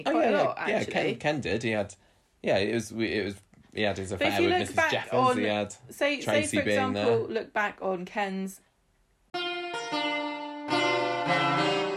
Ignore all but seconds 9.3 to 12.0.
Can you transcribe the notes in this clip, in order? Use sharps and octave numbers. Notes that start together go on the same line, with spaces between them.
F4
A#4
D4
B2 D4 F4
C#3 E3 C4
F#3 G3 D#4